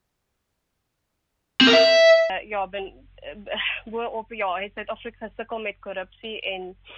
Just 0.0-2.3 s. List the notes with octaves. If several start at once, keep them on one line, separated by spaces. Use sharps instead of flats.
C4
A#4
E5